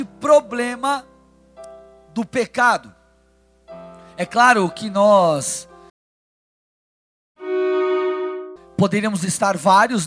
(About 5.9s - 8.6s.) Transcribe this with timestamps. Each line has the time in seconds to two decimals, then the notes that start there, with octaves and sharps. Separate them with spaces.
7.41 D#4 F#4